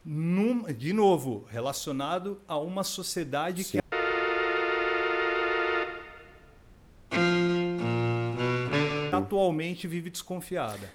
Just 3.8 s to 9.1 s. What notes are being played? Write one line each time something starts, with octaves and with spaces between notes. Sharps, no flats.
F4 F#4 A4 A#4 D#5 F5
F3
A#2
B2
D3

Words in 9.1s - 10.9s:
atualmente vive desconfiada.